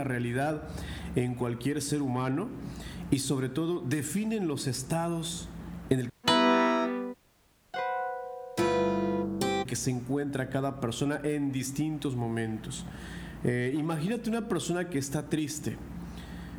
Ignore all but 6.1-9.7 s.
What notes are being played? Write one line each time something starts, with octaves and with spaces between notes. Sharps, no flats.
G3 B3 E4 B4 A#5
B4 C5 F#5
G1 A3 E4 F4 B4
C4 G4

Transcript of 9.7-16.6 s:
que se encuentra cada persona en distintos momentos. Eh, imagínate una persona que está triste.